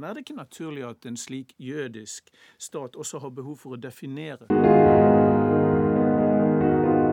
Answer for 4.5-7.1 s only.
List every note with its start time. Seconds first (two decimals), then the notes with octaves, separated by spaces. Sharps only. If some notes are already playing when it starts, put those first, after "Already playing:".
Already playing: G#2 D#3 G#3 B3 D#4 F#4
4.63 D#3 F4 G#4
4.86 G#2
5.07 B3
5.29 G#3
5.51 D#3
5.73 G#2
5.96 B3
6.18 G#3
6.39 D#3
6.61 G#2 D#4 F#4
6.83 B3 F4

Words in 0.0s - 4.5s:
Er det ikke naturlig at en slik jødisk stat også har behov for å definere